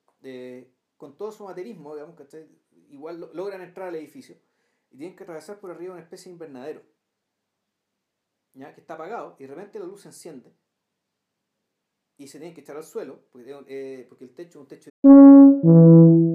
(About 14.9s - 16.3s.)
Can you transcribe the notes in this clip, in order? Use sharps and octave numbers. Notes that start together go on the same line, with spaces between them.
C#4
E3